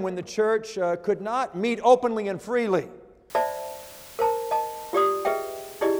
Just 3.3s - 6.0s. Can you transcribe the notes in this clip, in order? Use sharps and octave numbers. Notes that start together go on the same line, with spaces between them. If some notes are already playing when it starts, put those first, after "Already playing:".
C5 D5 E5 A5 B5
A#4 C5 A5 A#5
D#5 A5
F4 G4 D5 D#6
G#4 B4 D#5 E5 G5
D#4 E4 G4 G#4 D5 D#5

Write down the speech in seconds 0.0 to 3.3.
when the church uh, could not meet openly and freely,